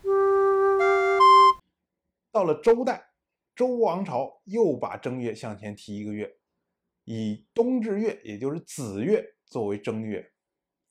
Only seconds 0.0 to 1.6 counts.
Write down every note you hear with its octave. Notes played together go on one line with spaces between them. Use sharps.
G4
F5
C6